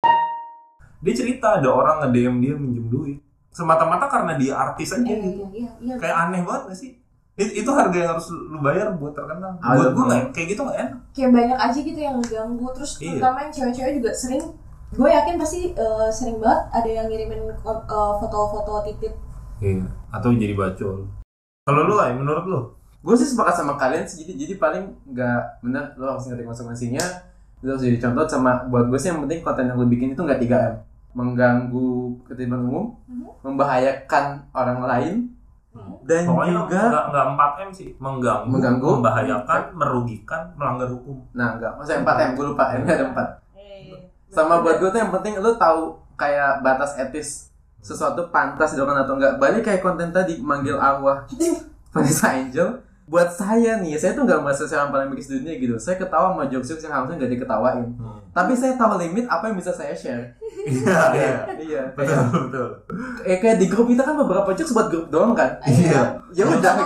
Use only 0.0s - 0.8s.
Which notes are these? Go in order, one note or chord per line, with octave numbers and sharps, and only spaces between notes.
A#5